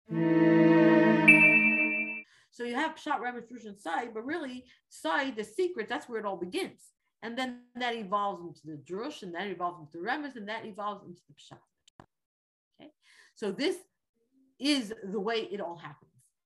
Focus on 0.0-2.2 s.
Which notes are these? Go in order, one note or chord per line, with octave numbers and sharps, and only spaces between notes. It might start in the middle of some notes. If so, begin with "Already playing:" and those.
E3 A3 D#4
D7 E7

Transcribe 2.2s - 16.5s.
So you have pshat, Remez, Jerusalem site, but really site, the secret, that's where it all begins. And then that evolves into the Jerusalem, that evolves into Remez, and that evolves into the pshat. Okay, so this is the way it all happens.